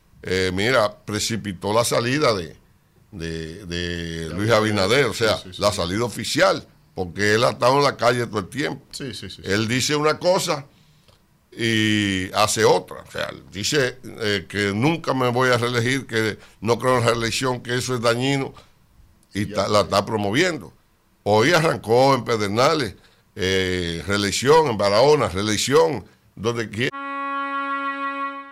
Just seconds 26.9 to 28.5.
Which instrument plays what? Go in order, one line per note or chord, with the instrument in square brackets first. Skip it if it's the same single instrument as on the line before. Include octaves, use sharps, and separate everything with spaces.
[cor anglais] C#4